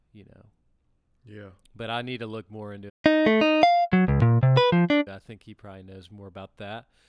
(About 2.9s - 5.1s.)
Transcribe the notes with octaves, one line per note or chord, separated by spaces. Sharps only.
D#4
A3
D#4
F5
F#3
C#2
A#2
C3
B4
F3
D4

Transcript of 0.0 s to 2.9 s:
You know, Yeah. but I need to look more into.